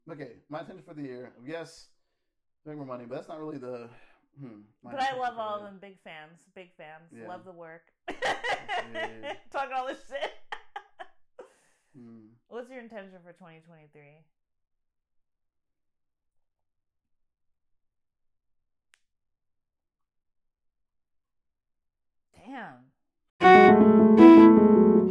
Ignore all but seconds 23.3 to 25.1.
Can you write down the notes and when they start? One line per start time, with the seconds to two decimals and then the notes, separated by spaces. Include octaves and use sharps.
23.42 F#3 F#4
23.55 G#3
23.68 A3
23.81 A3
23.99 A3
24.18 B3 E4
24.37 A3
24.57 G#3
24.76 F#3
24.95 F#3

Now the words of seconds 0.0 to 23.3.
Okay, my intention for the year. Yes, make more money, but that's not really the. Hmm, but I love all of them. Big fans. Big fans. Yeah. Love the work. Talking all this shit. Hmm. What's your intention for 2023? Damn.